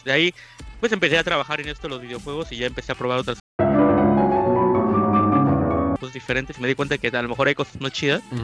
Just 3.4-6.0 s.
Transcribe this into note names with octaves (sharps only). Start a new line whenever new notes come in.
C#2 E5
D4 B4
C#2
F#5
C#2
F#3 G#5
F#3 G#5 A5
B2
B5
F#3
A1 C#6
G#2 D6
G#2
D6
G#2
C#3 D6
E2
E2
C#6